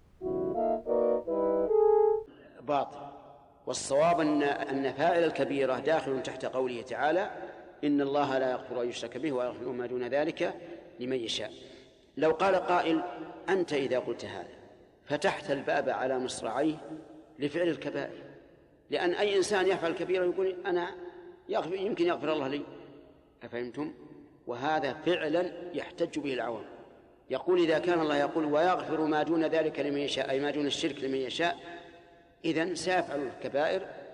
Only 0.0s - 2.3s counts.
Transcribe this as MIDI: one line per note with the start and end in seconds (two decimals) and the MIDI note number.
0.22 0.54 36
0.22 0.54 41
0.22 0.54 50
0.22 0.54 64
0.22 0.54 66
0.55 0.74 58
0.55 0.74 63
0.55 0.74 65
0.55 0.74 69
0.55 0.74 76
0.55 0.74 77
0.86 1.16 58
0.86 1.16 63
0.86 1.16 66
0.86 1.16 70
0.86 1.16 71
0.86 1.16 74
1.28 1.65 55
1.28 1.65 63
1.28 1.65 64
1.28 1.65 71
1.68 2.16 68
1.68 2.16 69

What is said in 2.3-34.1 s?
باطل. والصواب أن أن فاعل الكبيرة داخل تحت قوله تعالى إن الله لا يغفر أن يشرك به ويغفر ما دون ذلك لمن يشاء. لو قال قائل أنت إذا قلت هذا فتحت الباب على مصراعيه لفعل الكبائر. لأن أي إنسان يفعل كبيرة يقول أنا يغفر يمكن يغفر الله لي. أفهمتم؟ وهذا فعلا يحتج به العوام. يقول إذا كان الله يقول ويغفر ما دون ذلك لمن يشاء أي ما دون الشرك لمن يشاء إذا سيفعل الكبائر